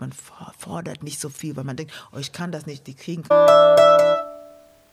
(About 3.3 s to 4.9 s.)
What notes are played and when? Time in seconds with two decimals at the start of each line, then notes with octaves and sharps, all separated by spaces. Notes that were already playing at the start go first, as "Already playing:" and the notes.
Already playing: E3 D4
3.48 E5
3.77 E5
3.99 E5